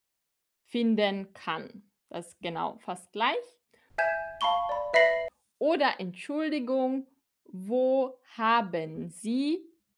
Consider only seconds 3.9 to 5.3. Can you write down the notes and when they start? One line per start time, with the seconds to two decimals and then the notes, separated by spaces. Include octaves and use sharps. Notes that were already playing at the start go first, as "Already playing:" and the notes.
3.98 E5 G#5 G6 G#6 E7
4.41 F5 A5 B5 C#6 G7
4.69 D5 B5
4.94 B4 E5 B5 A#6 C7 F#7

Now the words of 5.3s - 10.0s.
Oder Entschuldigung, wo haben Sie